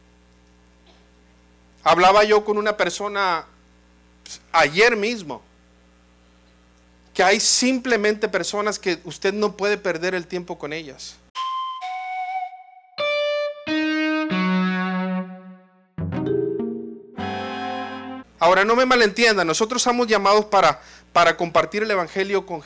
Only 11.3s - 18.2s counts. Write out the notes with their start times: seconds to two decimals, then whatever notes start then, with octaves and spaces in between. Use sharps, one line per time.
11.36 C6
11.81 F#5
13.00 D5
13.68 D#4
14.31 F#3
15.98 F#2 E3
16.12 C3 F#3 D#4
16.26 E4 G4 G#4
16.59 A#3
17.18 G2 A3 C4 F#5 G#5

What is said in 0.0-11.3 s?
Hablaba yo con una persona pues, ayer mismo que hay simplemente personas que usted no puede perder el tiempo con ellas.